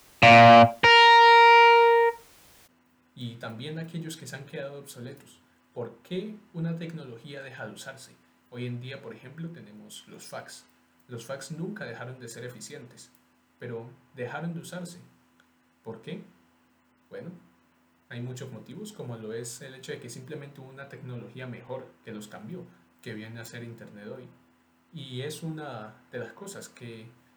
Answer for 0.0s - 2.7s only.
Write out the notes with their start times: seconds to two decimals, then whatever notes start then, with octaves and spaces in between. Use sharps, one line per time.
0.23 A#2
0.84 A#4